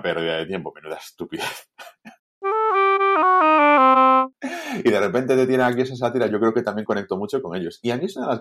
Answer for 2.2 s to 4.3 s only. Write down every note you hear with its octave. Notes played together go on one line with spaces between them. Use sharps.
G4
A4
F#4
G4
G4
D#4
F#4
D#4
D4
C4
C4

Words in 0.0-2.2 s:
pérdida de tiempo, menuda estupidez.